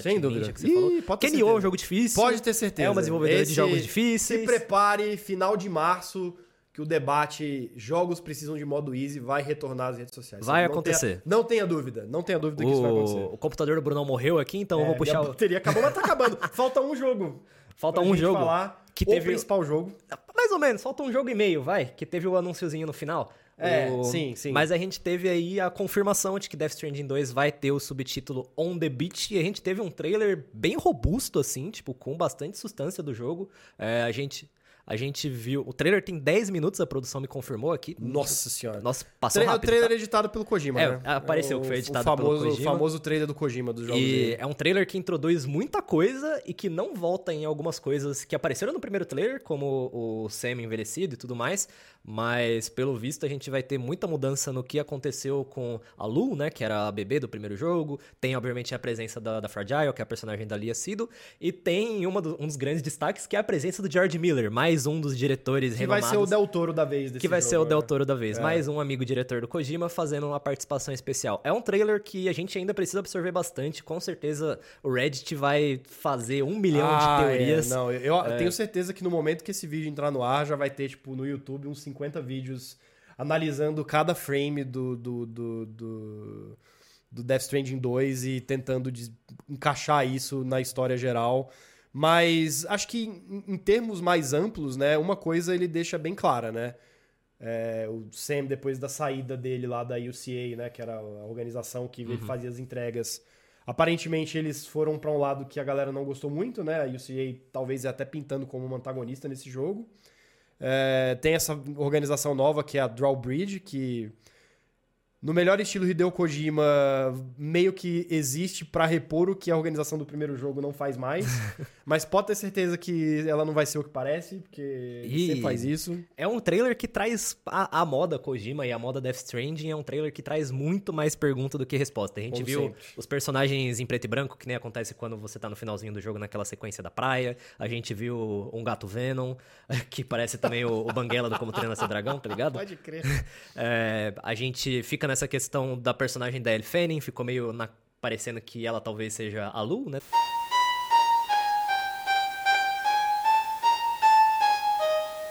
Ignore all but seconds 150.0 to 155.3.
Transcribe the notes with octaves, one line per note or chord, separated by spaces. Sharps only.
A#5
B5
A#5
G#5
G5
G5
G5
G#5
A5
A#5
A5
G#5
D#5